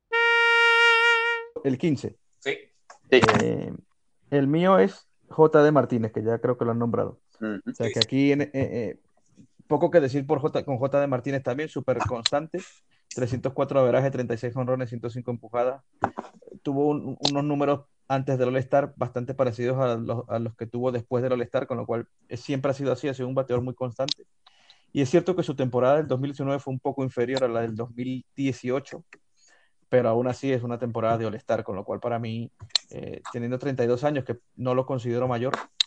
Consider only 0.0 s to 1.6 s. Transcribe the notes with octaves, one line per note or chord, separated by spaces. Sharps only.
A#4